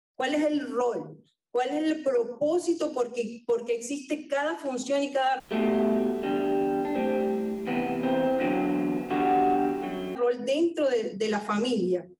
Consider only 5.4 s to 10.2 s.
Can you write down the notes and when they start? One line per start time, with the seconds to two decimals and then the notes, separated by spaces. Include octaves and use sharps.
5.51 B2 G3 A3
6.23 E2 D3 G3
6.85 D4
6.95 A2 G3 C4
7.67 E2 C3 E3 B3
8.03 C4
8.39 E2 D3 F#3
9.10 E2 D3 G3 F#4
9.83 F#2 F#3